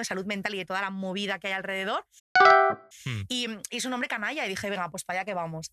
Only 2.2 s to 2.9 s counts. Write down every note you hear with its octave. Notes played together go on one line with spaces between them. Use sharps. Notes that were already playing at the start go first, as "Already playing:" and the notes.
G4 E5 F#5 G5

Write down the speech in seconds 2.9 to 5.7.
Hmm. Y, y es un nombre canalla. Y dije, venga, pues para allá que vamos.